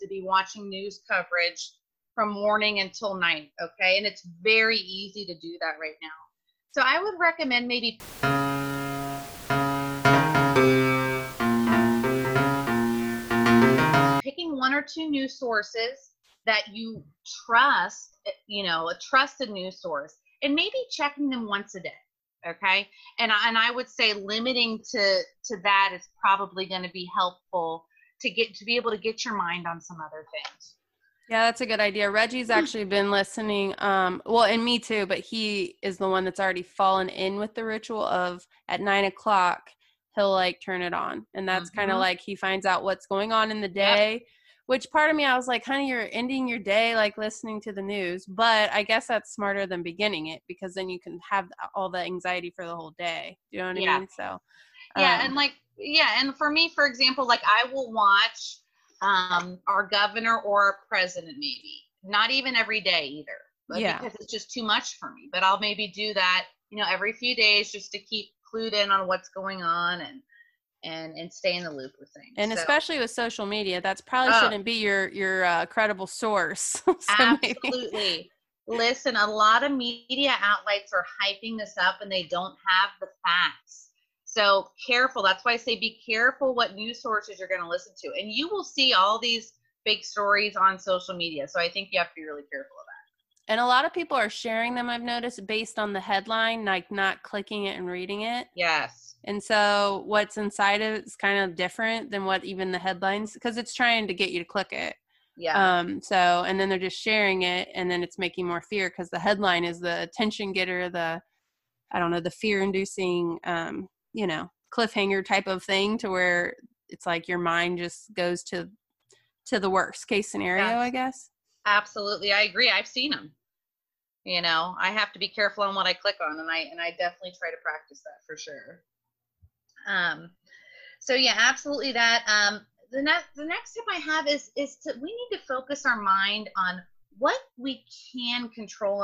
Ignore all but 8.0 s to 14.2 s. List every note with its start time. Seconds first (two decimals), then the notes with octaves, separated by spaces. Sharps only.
8.23 C#3
9.50 C#3
10.05 C#3
10.13 D#3
10.35 C#3
10.56 C3
11.40 A#2
11.67 A2
11.72 A#2
12.03 C3
12.25 C3
12.35 C#3
12.67 A#2
13.30 A#2
13.46 A#2
13.61 C3
13.78 D#3
13.93 C#3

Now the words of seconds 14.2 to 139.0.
picking one or two news sources that you trust, you know, a trusted news source, and maybe checking them once a day. Okay. And and I would say limiting to to that is probably going to be helpful to get to be able to get your mind on some other things. Yeah, that's a good idea. Reggie's actually been listening. Um, well, and me too, but he is the one that's already fallen in with the ritual of at nine o'clock he'll like turn it on, and that's kind of like he finds out what's going on in the day. Which part of me I was like, honey, you're ending your day like listening to the news, but I guess that's smarter than beginning it because then you can have all the anxiety for the whole day. Do you know what Yeah. I mean? So yeah um, and like yeah and for me for example like i will watch um our governor or our president maybe not even every day either but Yeah. because it's just too much for me but i'll maybe do that you know every few days just to keep clued in on what's going on and and and stay in the loop with things and So, especially with social media, that's probably Oh. shouldn't be your your uh, credible source. so maybe- absolutely listen a lot of media outlets are hyping this up and they don't have the facts so careful that's why i say be careful what news sources you're going to listen to and you will see all these big stories on social media so i think you have to be really careful of that And a lot of people are sharing them, I've noticed, based on the headline, like not clicking it and reading it. yes And so what's inside of it is kind of different than what even the headlines, because it's trying to get you to click it. yeah Um, so, and then they're just sharing it, and then it's making more fear because the headline is the attention getter, the, I don't know, the fear inducing, um, you know, cliffhanger type of thing to where it's like your mind just goes to, to the worst case scenario, Yeah. I guess. absolutely i agree i've seen them you know i have to be careful on what i click on and i and i definitely try to practice that for sure um so yeah absolutely that um the next the next tip i have is is to we need to focus our mind on what we can control